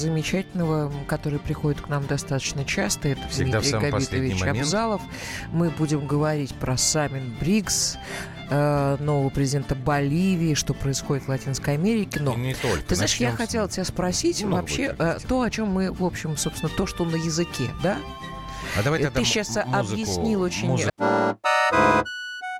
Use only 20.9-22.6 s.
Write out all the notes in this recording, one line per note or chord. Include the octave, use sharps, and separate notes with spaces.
A2 G3 A#3 D4
D5 D#5 F#5 A#5 D#6 E6
D2 G#2 E4 B4 C5 D#6
F#6
F#5